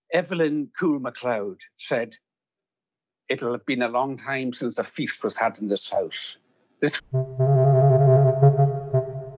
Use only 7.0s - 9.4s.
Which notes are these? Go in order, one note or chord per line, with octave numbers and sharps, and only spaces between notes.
C3
C3
C#3
C3
C#3
C3
C#3
C3
C#3
C3
C#3
C3
C#3
C#3
C3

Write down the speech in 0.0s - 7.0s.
Evelyn Cool MacLeod said, It'll have been a long time since a feast was had in this house. This